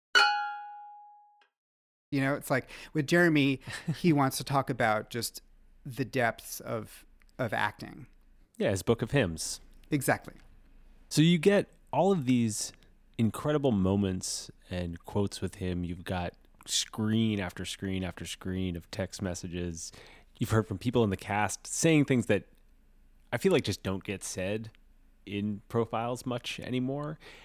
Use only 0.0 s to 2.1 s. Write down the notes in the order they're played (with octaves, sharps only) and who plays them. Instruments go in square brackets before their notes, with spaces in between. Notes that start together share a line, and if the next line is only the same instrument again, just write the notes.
[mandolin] G#5 F6 F#6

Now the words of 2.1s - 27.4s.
You know, it's like with Jeremy, he wants to talk about just the depths of of acting. Yeah, his book of hymns. Exactly. So you get all of these incredible moments and quotes with him. You've got screen after screen after screen of text messages. You've heard from people in the cast saying things that I feel like just don't get said in profiles much anymore.